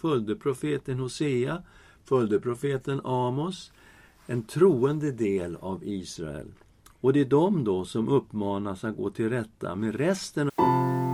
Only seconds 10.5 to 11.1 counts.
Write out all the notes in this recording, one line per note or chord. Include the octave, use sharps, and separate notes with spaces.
C3 F3 A5 B5